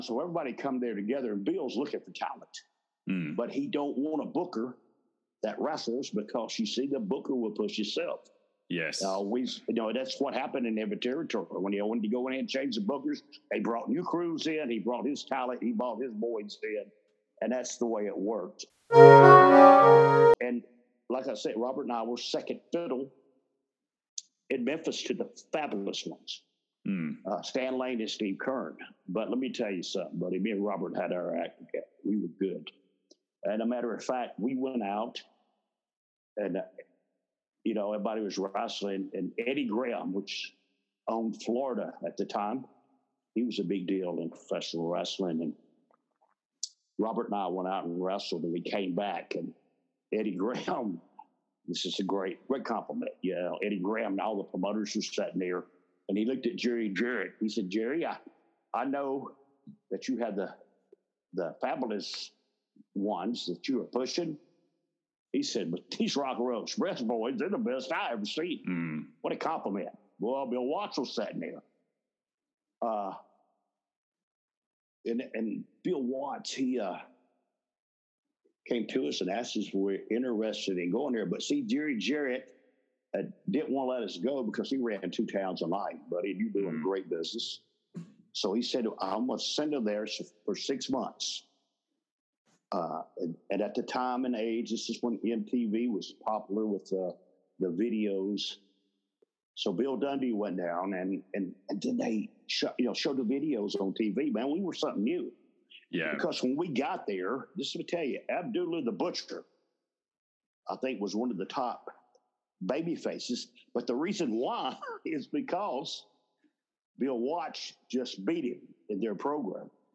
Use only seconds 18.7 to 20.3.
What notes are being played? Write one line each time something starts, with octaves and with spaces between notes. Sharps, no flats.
C#3 A#4
F#4
G3 C#4
G4
C#3 A#4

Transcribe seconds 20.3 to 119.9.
And like I said, Robert and I were second fiddle in Memphis to the fabulous ones, Mm. uh, Stan Lane and Steve Keirn. But let me tell you something, buddy. Me and Robert had our act together. We were good. And a matter of fact, we went out and, uh, you know, everybody was wrestling. And Eddie Graham, which owned Florida at the time, he was a big deal in professional wrestling. And Robert and I went out and wrestled, and we came back. And Eddie Graham, this is a great, great compliment. Yeah, Eddie Graham and all the promoters were sitting there. And he looked at Jerry Jarrett. He said, Jerry, I, I know that you had the the fabulous ones that you were pushing. He said, but these Rock and Roll Express boys, they're the best I ever seen. Mm. What a compliment. Well, Bill Watts was sitting there. Uh, and, and Bill Watts, he uh, came to us and asked us if we were interested in going there. But see, Jerry Jarrett uh, didn't want to let us go because he ran two towns a night, buddy. You're doing Mm. great business. So he said, I'm going to send him there for six months. Uh, and, at the time and age, this is when MTV was popular with uh, the videos. So Bill Dundee went down, and and and then they show, you know showed the videos on TV. Man, we were something new Yeah. because when we got there, just to tell you, Abdullah the Butcher, I think, was one of the top baby faces. But the reason why is because Bill Watts just beat him in their program.